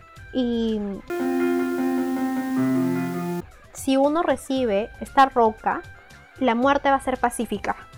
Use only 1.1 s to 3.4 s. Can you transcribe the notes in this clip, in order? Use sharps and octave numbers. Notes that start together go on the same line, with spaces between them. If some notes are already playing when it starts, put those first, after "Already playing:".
Already playing: F4
C4
F4
F4
C4
C4
C4
C4
C3
F3
F4
F3